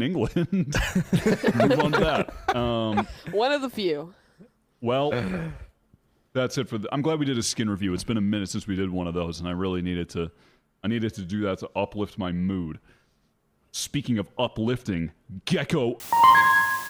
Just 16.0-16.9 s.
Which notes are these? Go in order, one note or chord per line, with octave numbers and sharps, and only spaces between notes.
A#5
C6
G#6